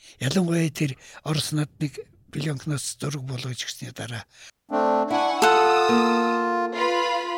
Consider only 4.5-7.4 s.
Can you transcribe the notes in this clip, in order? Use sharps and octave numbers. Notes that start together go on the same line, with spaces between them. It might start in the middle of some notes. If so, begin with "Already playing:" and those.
A3 C4 D4
D4 E4 F#5 G#5 C#6
F4 A4 F#5 D#6 E6
A#3
F4 B4 B5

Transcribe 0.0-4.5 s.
Ялангуяа тэр Орос надныг Пленкноос зураг болгож гисний дараа